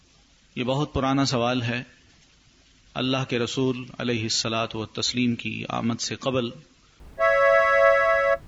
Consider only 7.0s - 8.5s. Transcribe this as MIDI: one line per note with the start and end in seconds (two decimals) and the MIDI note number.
7.19 8.33 73
7.19 8.33 76